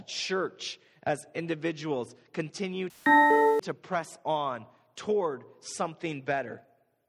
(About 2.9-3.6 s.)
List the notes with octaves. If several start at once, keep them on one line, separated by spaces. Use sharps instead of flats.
D4 A#6
A4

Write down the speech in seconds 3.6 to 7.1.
to press on toward something better